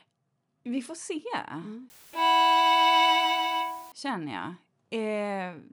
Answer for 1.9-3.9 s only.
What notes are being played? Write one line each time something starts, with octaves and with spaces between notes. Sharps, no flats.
E4 F#5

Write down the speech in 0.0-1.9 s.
Vi får se, mm.